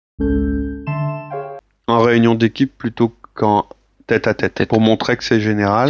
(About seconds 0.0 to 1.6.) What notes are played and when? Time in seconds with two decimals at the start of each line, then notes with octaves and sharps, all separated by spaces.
0.19 G#1 C#2 G#3 C#4 A4 G6
0.87 D3 E5 A5 C6 E7
1.30 G#4 C#5 F5 G5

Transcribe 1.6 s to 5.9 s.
en réunion d'équipe plutôt qu'en tête à tête, pour montrer que c'est général.